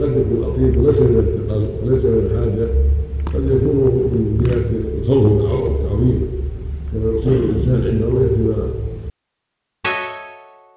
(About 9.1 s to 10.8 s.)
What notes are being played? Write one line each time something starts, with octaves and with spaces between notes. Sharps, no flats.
F#4 A4 C#5 D#5 E5